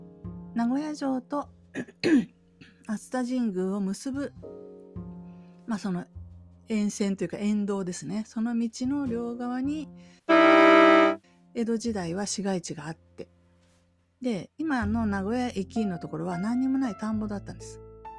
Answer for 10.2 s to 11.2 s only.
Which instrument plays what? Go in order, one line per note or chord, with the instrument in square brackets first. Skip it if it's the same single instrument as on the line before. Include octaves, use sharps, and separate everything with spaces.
[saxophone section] G2 G3 D#4 E4